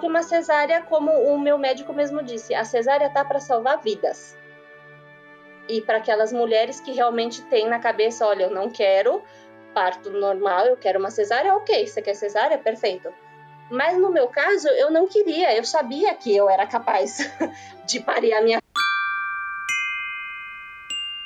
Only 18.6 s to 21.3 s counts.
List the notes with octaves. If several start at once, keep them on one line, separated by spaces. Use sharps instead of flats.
D6 F6 G6 D7
C7 D#7 F#7
F7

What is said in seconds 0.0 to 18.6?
que uma cesárea, como o meu médico mesmo disse, a cesárea tá para salvar vidas e para aquelas mulheres que realmente têm na cabeça, olha, eu não quero parto normal, eu quero uma cesárea, ok, você quer cesárea, perfeito. Mas no meu caso, eu não queria, eu sabia que eu era capaz de parir a minha